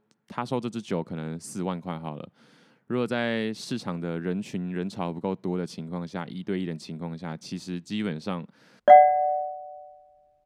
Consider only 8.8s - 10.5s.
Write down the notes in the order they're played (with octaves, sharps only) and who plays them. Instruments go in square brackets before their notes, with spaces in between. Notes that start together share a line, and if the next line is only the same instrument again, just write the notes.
[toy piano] D5 F#5